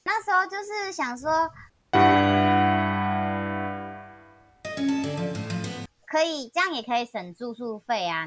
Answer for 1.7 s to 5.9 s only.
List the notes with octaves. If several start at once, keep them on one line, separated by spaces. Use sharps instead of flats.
G2 G3 E4 F#5
D#5
C#4
A5
D3
F3
A2
F3
B3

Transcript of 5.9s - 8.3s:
可以这样也可以省住宿费啊。